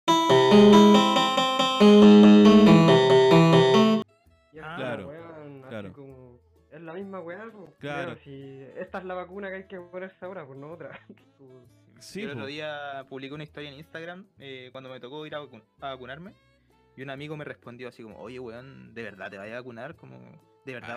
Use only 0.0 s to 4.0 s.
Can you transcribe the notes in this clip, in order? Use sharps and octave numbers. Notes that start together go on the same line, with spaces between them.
E4
C3
G#3
E4
C4
C4
C4
C4
G#3
G#2
G#2
A3
E3
C3
C3
E3
C3
A3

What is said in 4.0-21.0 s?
Y Ah, Claro, weón, así claro. como, es la misma weá, pues, Claro. si esta es la vacuna que hay que ponerse ahora, pues no otra. Sí, el otro día publiqué una historia en Instagram eh, cuando me tocó ir a, vacu- a vacunarme. Y un amigo me respondió así como, oye weón, ¿de verdad te vayas a vacunar? Como, ¿de verdad Ah.